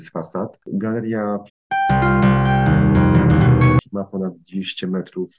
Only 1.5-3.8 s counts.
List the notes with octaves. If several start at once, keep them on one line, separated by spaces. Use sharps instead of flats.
G5
C2
F4
C2
G5
D#2
F2
E1
D#2
B2
C#5